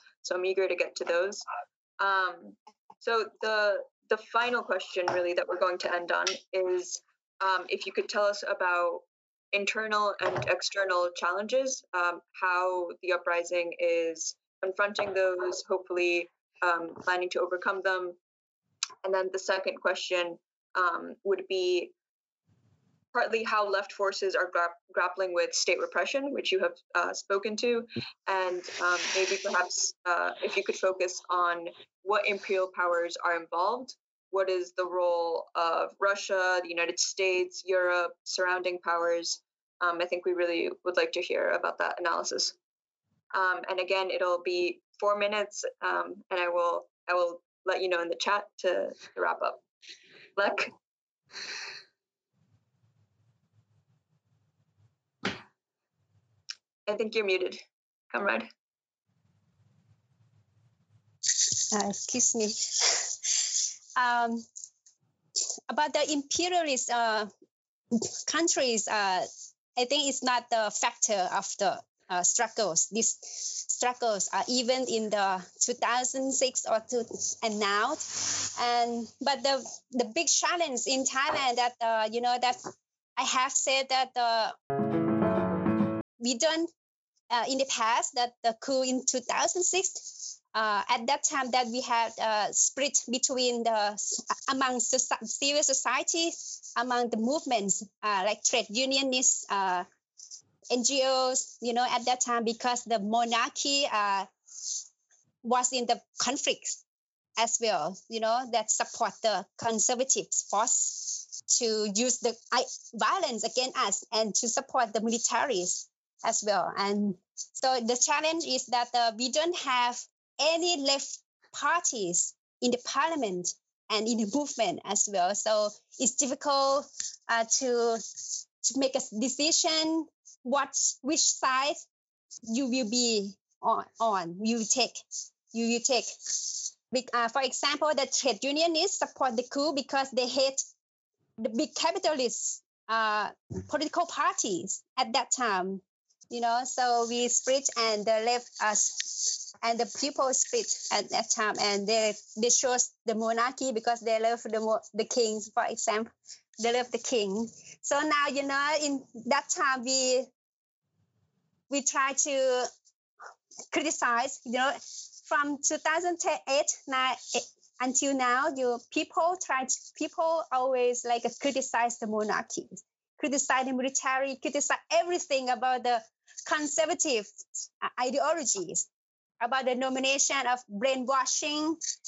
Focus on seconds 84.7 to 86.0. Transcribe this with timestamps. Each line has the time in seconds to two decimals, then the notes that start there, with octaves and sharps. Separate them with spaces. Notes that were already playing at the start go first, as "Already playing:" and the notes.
Already playing: C#3 G#4
84.79 A2
84.93 E3
85.08 A2
85.22 F#2 A3
85.37 F#2
85.51 E3
85.66 A2
85.80 A2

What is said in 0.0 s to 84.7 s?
So I'm eager to get to those. Um, so the the final question, really, that we're going to end on is um, if you could tell us about internal and external challenges, um, how the uprising is confronting those, hopefully um, planning to overcome them. And then the second question um, would be partly how left forces are gra- grappling with state repression, which you have uh, spoken to, and um, maybe perhaps uh, if you could focus on what imperial powers are involved. What is the role of Russia, the United States, Europe, surrounding powers? Um, I think we really would like to hear about that analysis. Um, and again, it'll be four minutes, um, and I will I will let you know in the chat to, to wrap up. Lek. I think you're muted, comrade. Uh, excuse me. um, about the imperialist uh, countries, uh, I think it's not the factor of the uh, struggles. These struggles are even in the 2006 or two, and now, and but the the big challenge in Thailand that uh, you know that I have said that uh,